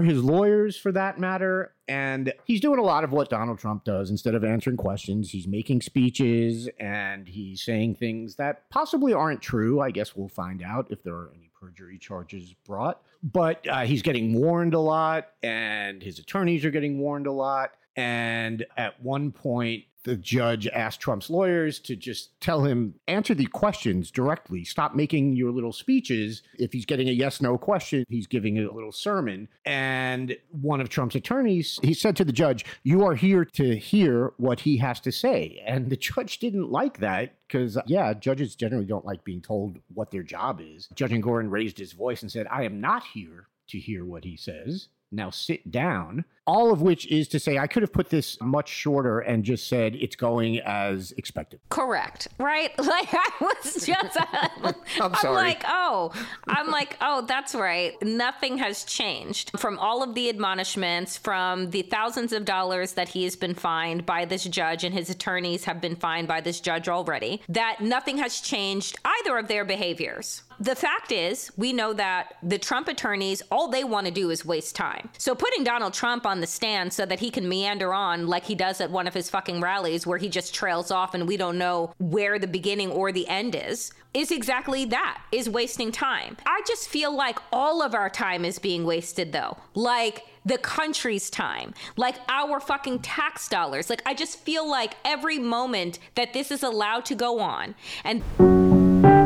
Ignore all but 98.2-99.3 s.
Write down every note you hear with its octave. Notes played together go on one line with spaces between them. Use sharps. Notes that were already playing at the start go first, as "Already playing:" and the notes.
F#2 F#4
F#2
D3 G4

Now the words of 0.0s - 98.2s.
his lawyers for that matter. And he's doing a lot of what Donald Trump does. Instead of answering questions he's making speeches and he's saying things that possibly aren't true. I guess we'll find out if there are any perjury charges brought. But uh, he's getting warned a lot and his attorneys are getting warned a lot and at one point the judge asked Trump's lawyers to just tell him, answer the questions directly. Stop making your little speeches. If he's getting a yes no question, he's giving a little sermon. And one of Trump's attorneys, he said to the judge, You are here to hear what he has to say. And the judge didn't like that because, yeah, judges generally don't like being told what their job is. Judge Engoron raised his voice and said, I am not here to hear what he says. Now sit down. All of which is to say, I could have put this much shorter and just said it's going as expected. Correct, right? Like I was just, I'm, I'm sorry. like, oh, I'm like, oh, that's right. Nothing has changed from all of the admonishments, from the thousands of dollars that he has been fined by this judge, and his attorneys have been fined by this judge already. That nothing has changed either of their behaviors. The fact is, we know that the Trump attorneys, all they want to do is waste time. So putting Donald Trump on the stand so that he can meander on like he does at one of his fucking rallies where he just trails off and we don't know where the beginning or the end is, is exactly that, is wasting time. I just feel like all of our time is being wasted though. Like, the country's time, like our fucking tax dollars. Like, I just feel like every moment that this is allowed to go on and